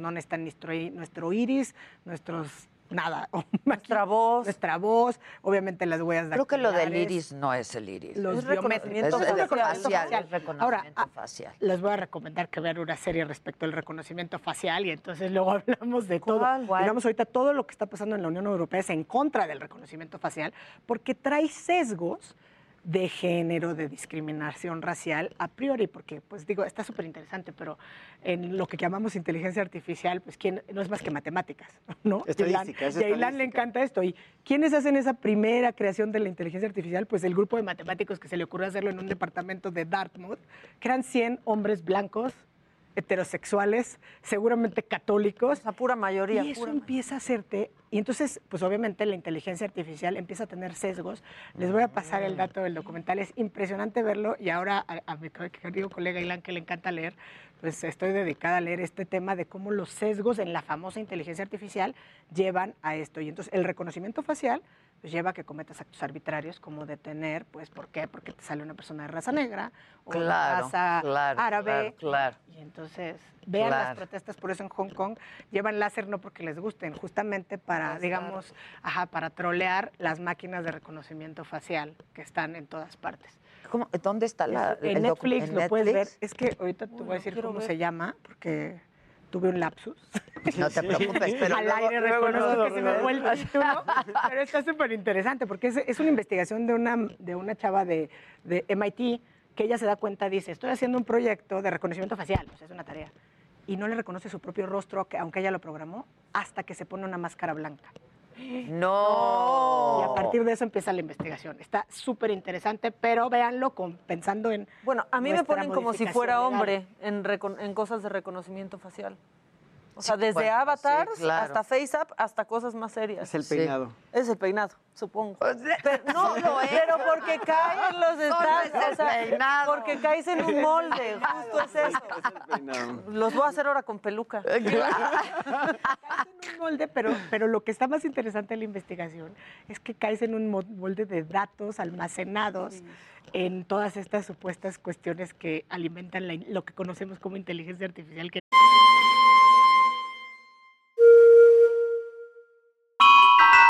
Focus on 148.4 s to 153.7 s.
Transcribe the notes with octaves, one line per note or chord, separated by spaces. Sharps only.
C6
C6
A#4
B5 C#6 E6 D#7 F#7 G7
B5 F#7
A#5 B5 E6 G6 B6 F7
A#5 F#6 B6 E7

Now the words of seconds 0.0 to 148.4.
No necesita nuestro, i- nuestro iris, nuestros nada. Nuestra voz. Nuestra voz, obviamente las huellas Creo que lo del iris no es el iris. Los es biométricos. Es, Es reconocimiento facial. facial. es reconocimiento Ahora, ah, facial. Les voy a recomendar que vean una serie respecto al reconocimiento facial y entonces luego hablamos de todo. ¿Cuál? Digamos, ahorita todo lo que está pasando en la Unión Europea es en contra del reconocimiento facial porque trae sesgos de género, de discriminación racial a priori, porque, pues digo, está súper interesante, pero en lo que llamamos inteligencia artificial, pues ¿quién, no es más que matemáticas, ¿no? Estadística, es Y a Ilan le encanta esto. ¿Y quiénes hacen esa primera creación de la inteligencia artificial? Pues el grupo de matemáticos que se le ocurrió hacerlo en un departamento de Dartmouth, que eran 100 hombres blancos, heterosexuales, seguramente católicos. La pura mayoría. Y eso pura empieza a hacerte, y entonces, pues obviamente la inteligencia artificial empieza a tener sesgos. Les voy a pasar el dato del documental, es impresionante verlo y ahora a, a mi querido colega Ilan, que le encanta leer, pues estoy dedicada a leer este tema de cómo los sesgos en la famosa inteligencia artificial llevan a esto. Y entonces el reconocimiento facial pues lleva a que cometas actos arbitrarios como detener, pues ¿por qué? Porque te sale una persona de raza negra o de Claro, raza claro, árabe. claro, claro. Y entonces, vean Claro. las protestas, por eso en Hong Kong llevan láser no porque les gusten, justamente para, digamos, ajá, para trolear las máquinas de reconocimiento facial que están en todas partes. ¿Cómo- ¿Dónde está la, en el Netflix en lo puedes ver. Es que ahorita te voy a decir cómo ver. se llama, porque tuve un lapsus. No te preocupes, pero Al luego- aire luego reconozco que se me fue el título, pero está súper interesante porque es, es una investigación de una, de una chava de, de MIT que ella se da cuenta, dice, estoy haciendo un proyecto de reconocimiento facial, o sea, es una tarea, y no le reconoce su propio rostro, que- aunque ella lo programó, hasta que se pone una máscara blanca. No. Y a partir de eso empieza la investigación. Está súper interesante, pero véanlo con, pensando en... Bueno, a mí me ponen como si fuera legal. hombre en, recon- en cosas de reconocimiento facial. O sea, Sí, desde bueno, avatars sí, claro. hasta FaceApp hasta cosas más serias. Es el Sí. peinado. Es el peinado, supongo. Pero, no, Sí lo es. pero porque caen los Solo detalles. es el o sea, porque caes en un molde. Justo es eso. Los voy a hacer ahora con peluca. un molde, pero, pero lo que está más interesante en la investigación es que caes en un mo- molde de datos almacenados en todas estas supuestas cuestiones que alimentan la lo que conocemos como inteligencia artificial, que